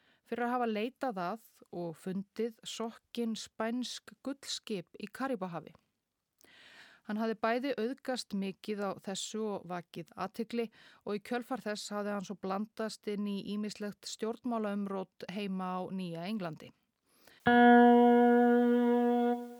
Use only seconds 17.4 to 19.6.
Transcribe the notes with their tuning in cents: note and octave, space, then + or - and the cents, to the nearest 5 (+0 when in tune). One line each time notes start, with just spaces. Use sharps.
B3 -45